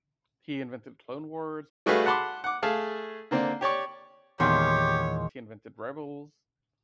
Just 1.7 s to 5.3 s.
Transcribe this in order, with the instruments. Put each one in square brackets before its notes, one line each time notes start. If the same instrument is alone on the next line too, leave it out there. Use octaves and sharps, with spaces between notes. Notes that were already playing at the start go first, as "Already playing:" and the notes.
[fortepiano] G3 A3 F#4 G#4 B4 F5
F#5 A5 B5 C6 D6
F#5 D6
A3 G#4 F5 A5
D3 A#3 C4 D4
G4 C#5 D5 C#6
[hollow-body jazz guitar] E2 A#2 D#3 [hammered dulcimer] G#3 C6 [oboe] G4 [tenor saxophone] C#5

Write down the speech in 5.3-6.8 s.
He invented Rebels.